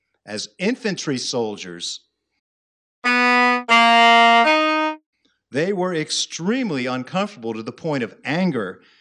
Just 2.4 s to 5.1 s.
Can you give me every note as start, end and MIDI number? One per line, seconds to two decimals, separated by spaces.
3.05 3.55 59
3.69 4.40 58
4.45 4.88 63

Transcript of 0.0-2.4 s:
as infantry soldiers,